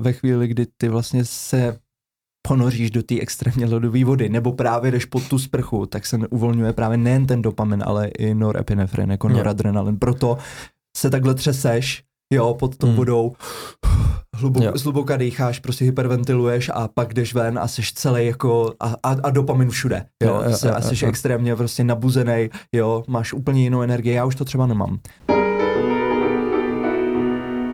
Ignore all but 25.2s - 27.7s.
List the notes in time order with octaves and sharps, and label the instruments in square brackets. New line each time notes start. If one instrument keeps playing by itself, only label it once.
[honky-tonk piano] G3 [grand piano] G#4 A#4
[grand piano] A4 B4
[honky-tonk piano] B2
[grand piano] A#4
B4
G#4 A#4
[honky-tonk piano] B2 [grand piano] G4 A4
[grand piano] G4 A4
[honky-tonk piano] B2
[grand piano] E4 F#4
[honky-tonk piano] B2